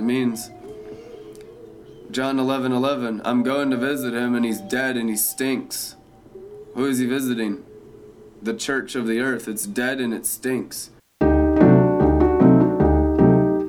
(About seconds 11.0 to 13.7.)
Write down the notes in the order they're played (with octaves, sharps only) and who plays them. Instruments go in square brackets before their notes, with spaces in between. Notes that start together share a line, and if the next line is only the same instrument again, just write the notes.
[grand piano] D2 [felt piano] D#4 G4
[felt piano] D#4
[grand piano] C3 F#3 A3 [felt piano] D4 F#4
[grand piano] D2 [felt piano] D#4 G4
[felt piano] D4 F#4
[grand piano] C3 F#3 A3 [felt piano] C4 D#4
[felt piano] D4 F#4
[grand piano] D2 [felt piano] D#4 G4
[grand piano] C3 F#3 A3 [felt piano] D#4 G4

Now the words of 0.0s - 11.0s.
it means. John 11:11. I'm going to visit him and he's dead and he stinks. Who is he visiting? The church of the earth. It's dead and it stinks.